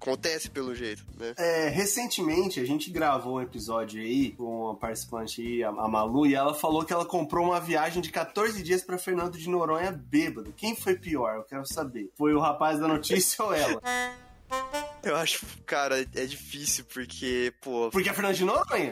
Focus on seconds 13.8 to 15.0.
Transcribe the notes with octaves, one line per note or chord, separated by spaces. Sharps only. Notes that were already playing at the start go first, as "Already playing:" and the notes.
B3
C4
D4